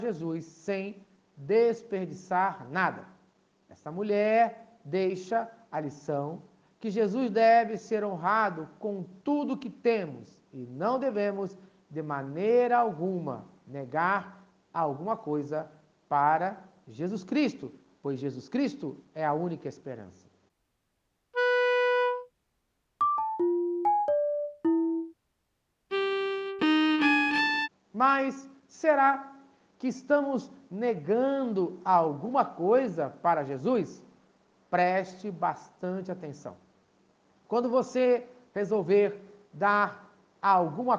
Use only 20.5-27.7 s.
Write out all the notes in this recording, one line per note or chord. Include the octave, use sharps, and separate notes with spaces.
B4
D6
A5
F4
G#5
D5
E4
G4
D#4
D4 G#5
A5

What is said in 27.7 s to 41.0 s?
Mas será que estamos negando alguma coisa para Jesus? Preste bastante atenção. Quando você resolver dar alguma